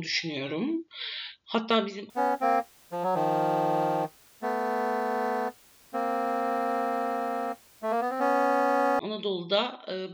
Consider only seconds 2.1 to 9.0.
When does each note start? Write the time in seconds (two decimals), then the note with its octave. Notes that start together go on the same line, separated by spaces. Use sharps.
2.16 B3 C#4
2.41 A#3 C4
2.92 F3
3.03 F#3
3.14 D#3 F3
4.42 A3 B3
5.93 A#3 C4
7.82 A3
7.91 A#3
8.01 B3
8.10 C4
8.19 B3 C#4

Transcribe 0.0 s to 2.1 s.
düşünüyorum. Hatta bizim